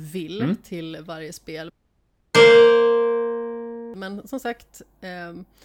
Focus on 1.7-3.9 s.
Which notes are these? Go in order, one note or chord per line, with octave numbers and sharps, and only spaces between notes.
A#3 C5